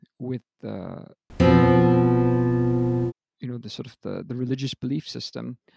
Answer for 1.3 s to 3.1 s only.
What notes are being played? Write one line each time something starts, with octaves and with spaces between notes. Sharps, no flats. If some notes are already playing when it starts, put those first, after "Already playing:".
B2 F3 B3 C4